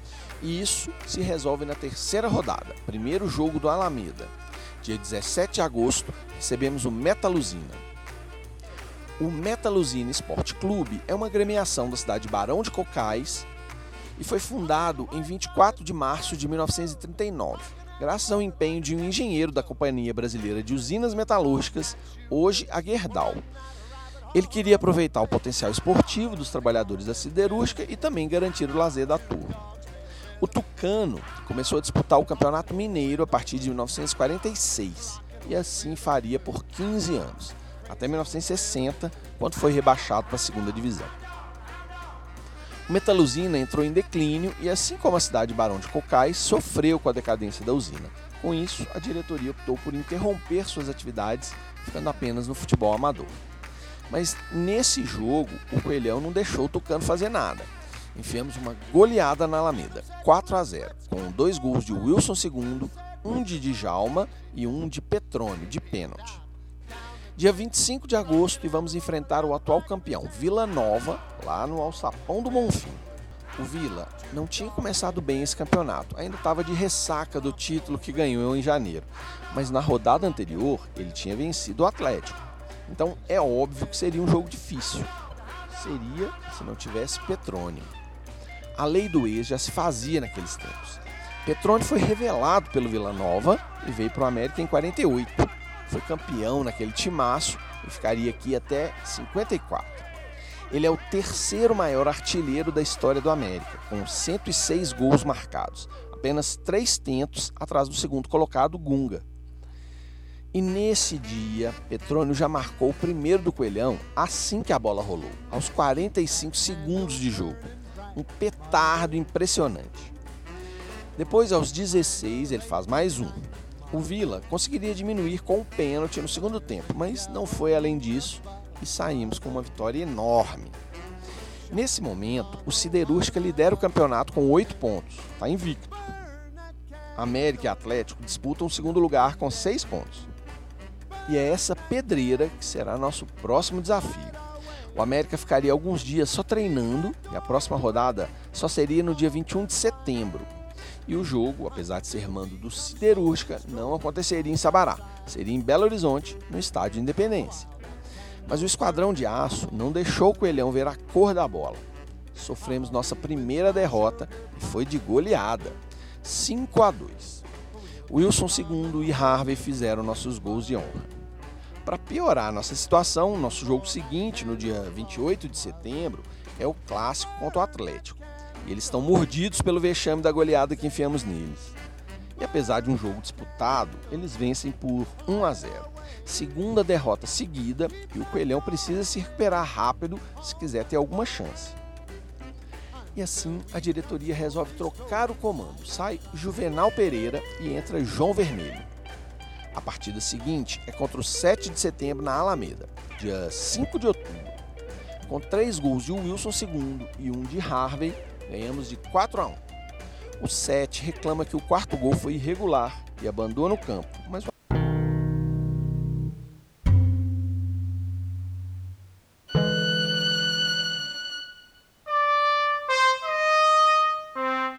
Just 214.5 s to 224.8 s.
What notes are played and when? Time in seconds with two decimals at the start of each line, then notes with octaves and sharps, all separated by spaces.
214.71 B1 D#3
216.86 F#2 C4
219.55 D3 E3 G#3 F#6
222.09 D5
222.89 C5
223.24 D#5
224.36 C4